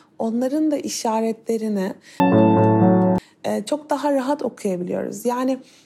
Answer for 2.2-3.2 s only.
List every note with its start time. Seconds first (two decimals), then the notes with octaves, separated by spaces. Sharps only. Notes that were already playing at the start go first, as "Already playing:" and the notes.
Already playing: F#3 C#4 A5
2.32 A2
2.57 A2
2.81 F#3